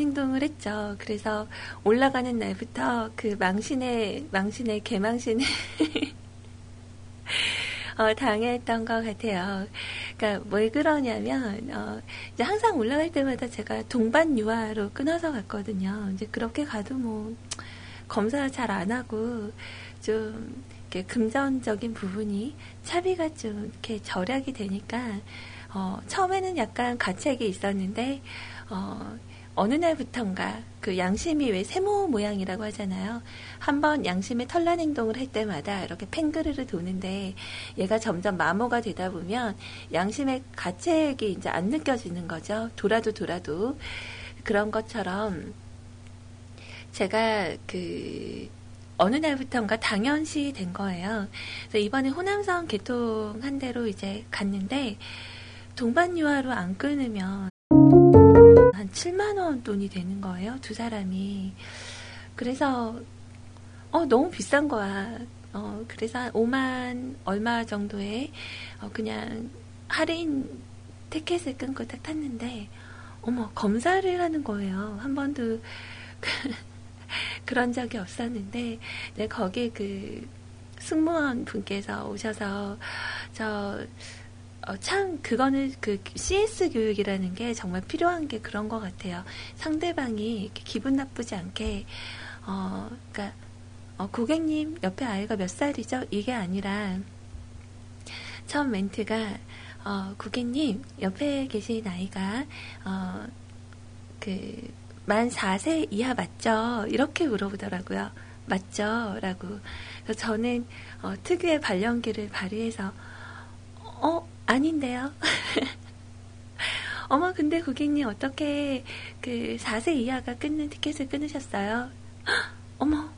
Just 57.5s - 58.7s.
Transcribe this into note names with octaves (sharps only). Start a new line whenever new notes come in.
C#3 D#4
F4
F#2 A4
A#4
B4